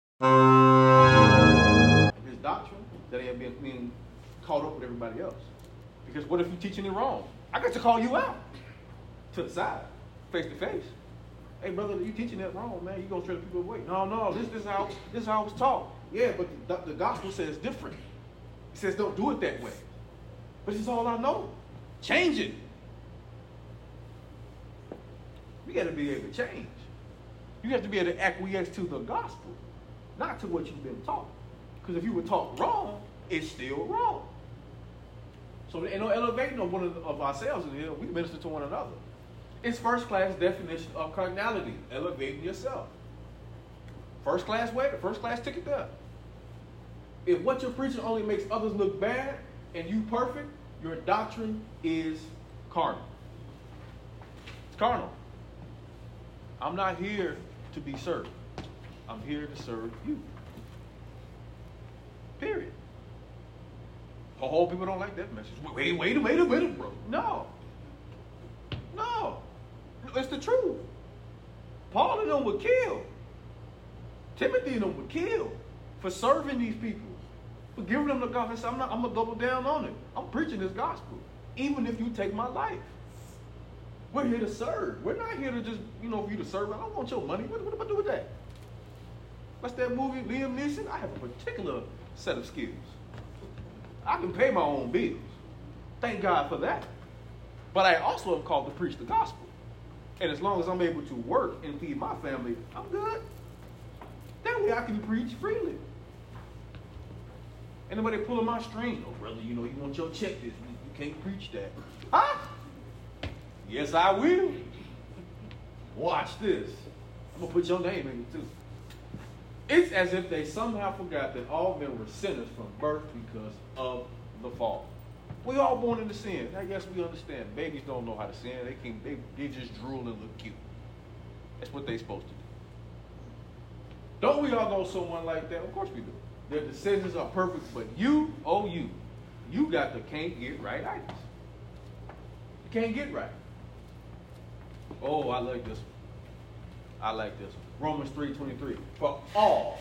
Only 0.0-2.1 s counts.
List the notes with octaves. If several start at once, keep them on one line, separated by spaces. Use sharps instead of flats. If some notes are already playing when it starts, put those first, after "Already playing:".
C3
D#2 G#2 G#5